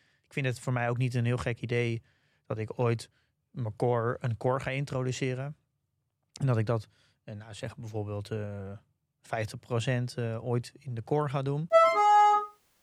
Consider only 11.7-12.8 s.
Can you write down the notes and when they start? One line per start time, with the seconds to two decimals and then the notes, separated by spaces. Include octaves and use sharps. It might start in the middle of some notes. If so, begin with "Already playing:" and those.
11.73 E5
11.84 C6
11.95 G#4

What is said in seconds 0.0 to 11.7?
Ik vind het voor mij ook niet een heel gek idee dat ik ooit mijn core, een core ga introduceren. En dat ik dat En nou zeg bijvoorbeeld eh 50% eh, ooit in de core gaat doen.